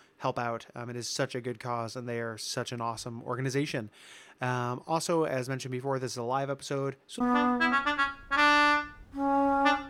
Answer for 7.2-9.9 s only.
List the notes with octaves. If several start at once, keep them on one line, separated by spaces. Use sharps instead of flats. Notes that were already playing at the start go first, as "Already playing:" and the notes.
Already playing: B3
D4
E4
C#4
D4
C#4
C#4
D4
C#4
D4